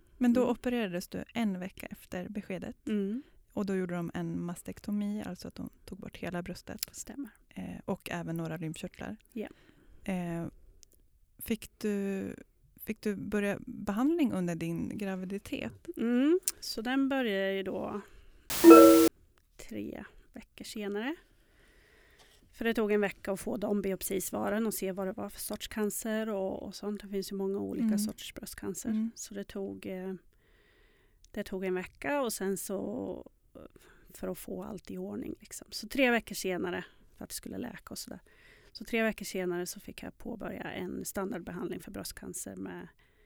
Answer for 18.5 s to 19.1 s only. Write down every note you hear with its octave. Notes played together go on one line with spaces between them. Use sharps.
E4
A#4
C#5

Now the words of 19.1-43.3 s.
tre veckor senare. För det tog en vecka att få de biopsisvaren och se vad det var för sorts cancer och, och sånt. Det finns ju många olika mm. sorters bröstcancer. Mm. Så det tog, eh, det tog en vecka och sen så för att få allt i ordning. Liksom. Så tre veckor senare, för att det skulle läka och sådär. Så tre veckor senare så fick jag påbörja en standardbehandling för bröstcancer med